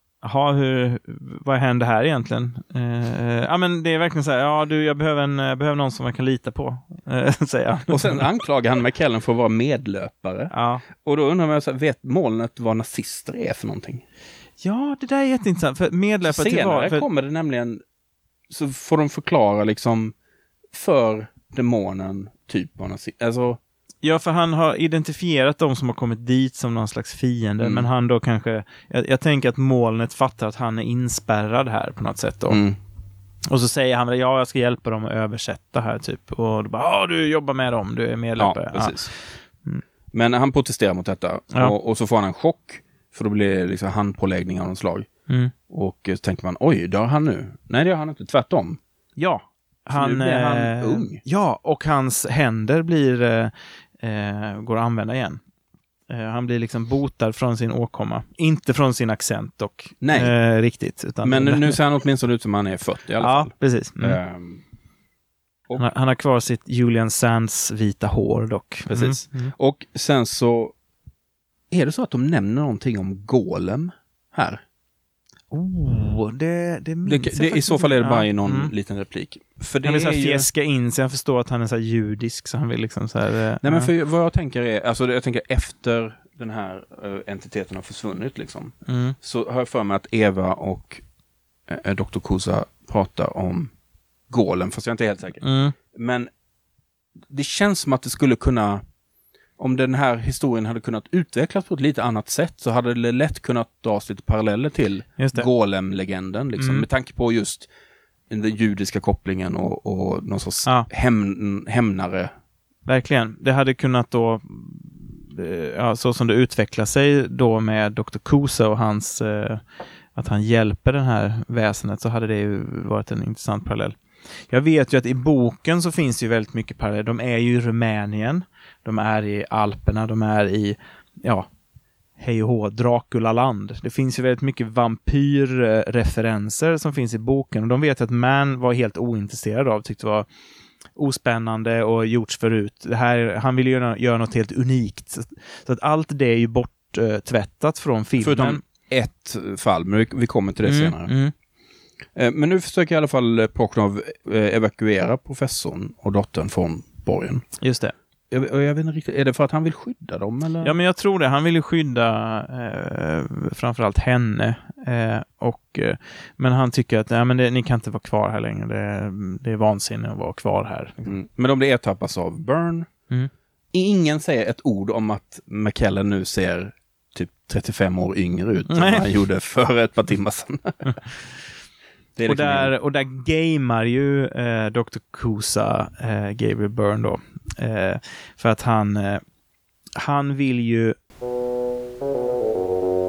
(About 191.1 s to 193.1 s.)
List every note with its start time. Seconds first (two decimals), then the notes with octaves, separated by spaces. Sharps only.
191.21 B2
192.01 C#3
192.14 B2
192.28 B2
192.41 A2
192.54 F#2
192.68 F#2
192.82 F#2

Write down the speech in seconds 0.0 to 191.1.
jaha, hur, vad händer här egentligen? Eh, ja, men det är verkligen så här, ja du, jag behöver, en, jag behöver någon som jag kan lita på, eh, säger jag. Och sen anklagar han McKellen för att vara medlöpare. Ja. Och då undrar man, så här, vet molnet vad nazister är för någonting? ja, det där är jätteintressant, för medlöpare till Senare vad? För, kommer det nämligen, så får de förklara liksom för demonen typ vad nazister, alltså Ja, för han har identifierat de som har kommit dit som någon slags fiende, Mm. men han då kanske... Jag, jag tänker att molnet fattar att han är inspärrad här på något sätt då. mm. Och så säger han ja, jag ska hjälpa dem att översätta här typ. Och då bara, ja, du jobbar med dem, du är ja, medlöpare. precis. Men han protesterar mot detta Ja. och, och så får han en chock, för då blir det liksom handpåläggning av något slag. Mm. Och så tänker man, oj, dör han nu? Nej, det gör han inte. Tvärtom. Ja. Han, nu blir han eh, ung. Ja, och hans händer blir, eh, eh, går att använda igen. Eh, han blir liksom botad från sin åkomma. Inte från sin accent dock. Nej. Eh, riktigt. Utan Men nu ser han åtminstone ut som han är 40 i alla Ja, fall. precis. Mm. Ehm, Han, har, han har kvar sitt Julian Sands vita hår dock. Precis. Mm. Mm. och sen så är det så att de nämner någonting om Golem här. Oh, det, det minns Det, jag det, I faktiskt så fall är det bara i någon mm. liten replik. För det Han vill så är här ju... fjäska in sig. Han förstår att han är så här judisk, så han vill liksom så här... eh, Nej men ja. för vad jag tänker är, alltså jag tänker efter den här eh, entiteten har försvunnit liksom. Mm. Så har jag för mig att Eva och uh, Dr. Kusa pratar om Golem, fast jag är inte helt säker. Mm. Men det känns som att det skulle kunna, om den här historien hade kunnat utvecklas på ett lite annat sätt så hade det lätt kunnat dras lite paralleller till. Golem-legenden. Liksom, Mm. Med tanke på just den judiska kopplingen och, och någon sorts Ja. hämn, hämnare. Verkligen. Det hade kunnat då, eh, ja, så som det utvecklar sig då med Dr. Kusa och hans, eh, att han hjälper det här väsendet, så hade det ju varit en intressant parallell. Jag vet ju att i boken så finns det ju väldigt mycket paralleller. De är ju i Rumänien, de är i Alperna, de är i, ja, hej och hå, Draculaland. Det finns ju väldigt mycket vampyrreferenser som finns i boken och de vet jag att Man var helt ointresserad av, tyckte det var ospännande och gjorts förut. Det här, han ville göra, göra något helt unikt. Så, att allt det är ju borttvättat från filmen. Förutom ett fall, men vi, vi kommer till det Mm, senare. mm. Eh, Men nu försöker i alla fall eh, Proknov eh, evakuera professorn och dottern från borgen. Just det. Jag, jag vet inte riktigt, är det för att han vill skydda dem eller? Ja, men jag tror det. Han vill ju skydda eh, framförallt henne. Eh, och, eh, men han tycker att nej, men det, ni kan inte vara kvar här längre. Det, det är vansinne att vara kvar här. Mm. Men de blir ertappas av Burn. Mm. Ingen säger ett ord om att McKellen nu ser typ 35 år yngre ut än han gjorde för ett par timmar sedan. är Och liksom där, och där gamar ju eh, Dr. Kusa eh, Gabriel Byrne då. Eh, för att han, eh, han vill ju